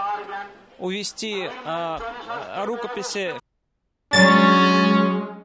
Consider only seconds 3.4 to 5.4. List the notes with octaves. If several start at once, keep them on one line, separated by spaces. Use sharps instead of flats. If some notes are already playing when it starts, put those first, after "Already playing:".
F#3 G#3 C#4 D4 A6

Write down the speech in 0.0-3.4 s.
увести э, рукописи